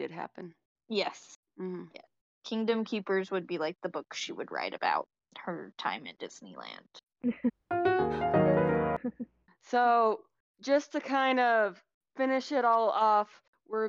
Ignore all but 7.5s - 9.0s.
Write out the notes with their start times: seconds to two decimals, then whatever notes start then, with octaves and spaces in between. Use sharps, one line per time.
7.71 F4
7.85 F#4
7.99 D#2 G#4
8.21 F5
8.34 D#3 F#3 A#3 D#5
8.46 C#5
8.57 B4
8.69 D#2 A#4